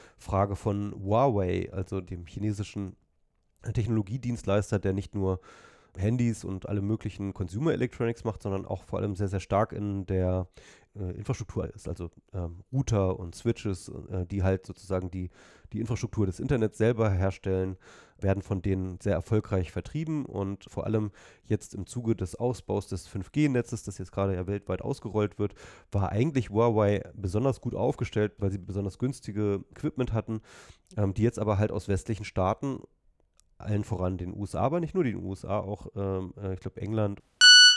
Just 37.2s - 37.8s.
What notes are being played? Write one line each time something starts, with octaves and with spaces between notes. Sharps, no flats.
F#6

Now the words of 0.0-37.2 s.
Frage von Huawei, also dem chinesischen Technologiedienstleister, der nicht nur Handys und alle möglichen Consumer Electronics macht, sondern auch vor allem sehr, sehr stark in der äh, Infrastruktur ist. Also ähm, Router und Switches, äh, die halt sozusagen die, die Infrastruktur des Internets selber herstellen, werden von denen sehr erfolgreich vertrieben und vor allem jetzt im Zuge des Ausbaus des 5G-Netzes, das jetzt gerade ja weltweit ausgerollt wird, war eigentlich Huawei besonders gut aufgestellt, weil sie besonders günstige Equipment hatten, ähm, die jetzt aber halt aus westlichen Staaten allen voran den USA, aber nicht nur den USA, auch ähm, äh, ich glaube England